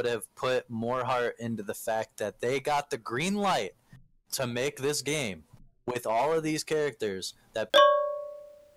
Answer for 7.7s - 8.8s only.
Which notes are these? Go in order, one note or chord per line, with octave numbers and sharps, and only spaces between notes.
C#5 D5 C#6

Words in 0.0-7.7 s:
have put more heart into the fact that they got the green light to make this game with all of these characters that